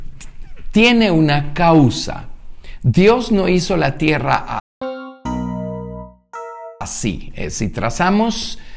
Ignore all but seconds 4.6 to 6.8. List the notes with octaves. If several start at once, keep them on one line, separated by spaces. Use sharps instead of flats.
C4 C#6 F6
B1 A#4 D#5 B5
A#4 E5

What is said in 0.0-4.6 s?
tiene una causa. Dios no hizo la tierra